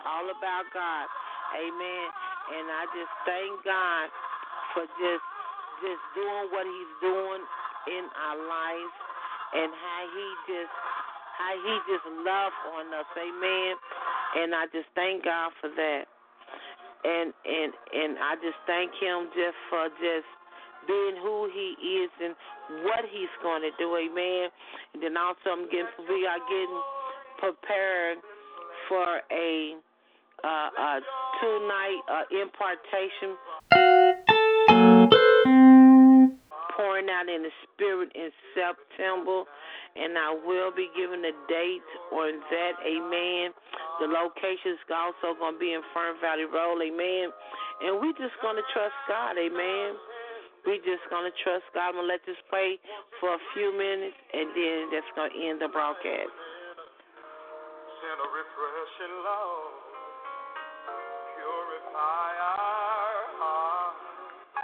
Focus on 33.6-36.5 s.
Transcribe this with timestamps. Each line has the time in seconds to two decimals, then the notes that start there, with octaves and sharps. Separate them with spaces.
33.72 F#4 F5
34.29 A4 A5
34.68 F#3 A#3 A4 G#5
35.12 A4 B4 C5
35.45 C4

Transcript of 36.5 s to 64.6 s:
pouring out in the spirit in September, and I will be giving a date on that. Amen. The location is also going to be in Fern Valley Road. Amen. And we just going to trust God. Amen. We just going to trust God. I'm going to let this play for a few minutes, and then that's going to end the broadcast. Send a refreshing love, purify our.